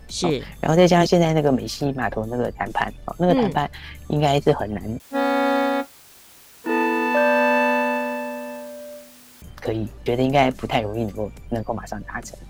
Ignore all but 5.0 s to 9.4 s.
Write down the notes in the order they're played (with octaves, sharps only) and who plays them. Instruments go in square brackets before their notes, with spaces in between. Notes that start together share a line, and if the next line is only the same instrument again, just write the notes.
[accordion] B3 C#4
[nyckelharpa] B3 A5 [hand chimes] E4 A4
[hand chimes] D5 G6